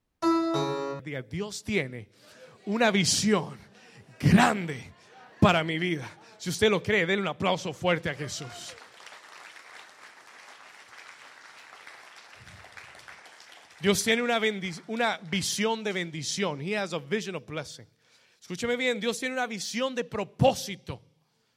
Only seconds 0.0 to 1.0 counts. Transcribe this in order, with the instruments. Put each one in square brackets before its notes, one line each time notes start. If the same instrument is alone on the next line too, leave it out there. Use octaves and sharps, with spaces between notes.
[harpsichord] E4
C#3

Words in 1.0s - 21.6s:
Diga, Dios tiene una visión grande para mi vida. Si usted lo cree, denle un aplauso fuerte a Jesús. Dios tiene una, una visión de bendición. He has a vision of blessing. Escúcheme bien, Dios tiene una visión de propósito.